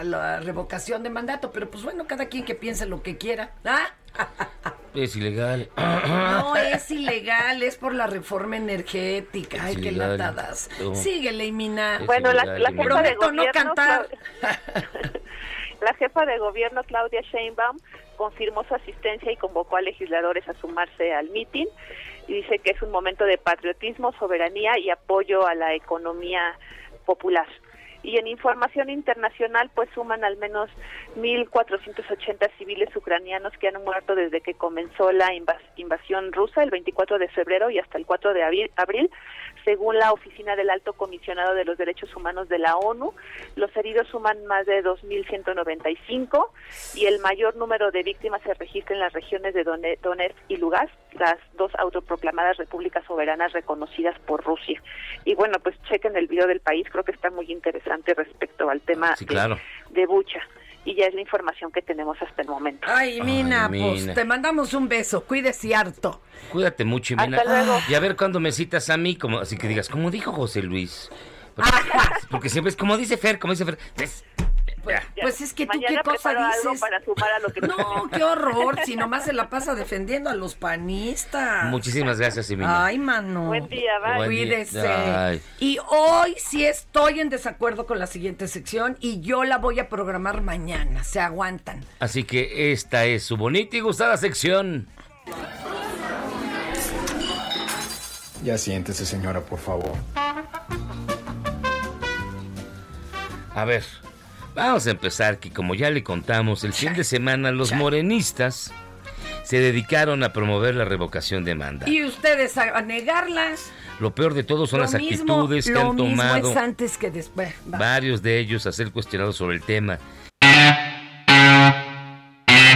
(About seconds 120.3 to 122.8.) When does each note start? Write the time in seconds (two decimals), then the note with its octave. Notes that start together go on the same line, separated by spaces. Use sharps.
120.42 C#3
120.53 D3
121.29 C#3
122.49 B2
122.56 C3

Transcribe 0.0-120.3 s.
la revocación de mandato, pero pues bueno, cada quien que piense lo que quiera. ¿Ah? Es ilegal. No es ilegal, es por la reforma energética. Ay, Es qué ilegal. latadas. No. Síguele, Bueno, la- ilegal, la de Prometo no cantar. La jefa de gobierno, Claudia Sheinbaum, confirmó su asistencia y convocó a legisladores a sumarse al mitin y dice que es un momento de patriotismo, soberanía y apoyo a la economía popular. Y en información internacional, pues suman al menos 1.480 civiles ucranianos que han muerto desde que comenzó la invas- invasión rusa el 24 de febrero y hasta el 4 de abril, según la Oficina del Alto Comisionado de los Derechos Humanos de la ONU. Los heridos suman más de 2.195 y el mayor número de víctimas se registra en las regiones de Done- Donetsk y Lugansk, las dos autoproclamadas repúblicas soberanas reconocidas por Rusia. Y bueno, pues chequen el video del país, creo que está muy interesante respecto al tema Sí, de- claro. de, Bucha. Y ya es la información que tenemos hasta el momento. Ay, Mina, Ay, pues Mina. te mandamos un beso. Cuídese harto. Cuídate mucho, Hasta Jimena. luego. Y a ver cuándo me citas a mí, como, así que digas, como dijo José Luis. Porque, porque siempre es como dice Fer, como dice Fer. Es- ya. Pues es que tú qué cosa algo dices. para sumar a lo que No, qué horror, si nomás se la pasa defendiendo a los panistas. Muchísimas gracias, Jimena. Ay, mano. Buen día, bye. Buen día. Cuídese. Ay. Y hoy sí estoy en desacuerdo con la siguiente sección y yo la voy a programar mañana. Se aguantan. Así que esta es su bonita y gustada sección. Ya siéntese, señora, por favor. A ver, vamos a empezar que como ya le contamos, el fin de semana los morenistas se dedicaron a promover la revocación de manda. Y ustedes a, negarlas. Lo peor de todo son Lo las mismo- actitudes que han tomado es antes que después. Va. varios de ellos a ser cuestionados sobre el tema.